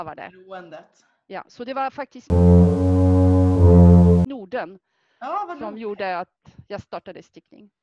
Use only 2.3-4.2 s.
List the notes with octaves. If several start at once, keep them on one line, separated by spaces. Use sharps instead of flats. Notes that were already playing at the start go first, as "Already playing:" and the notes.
Already playing: F2
F#2
F2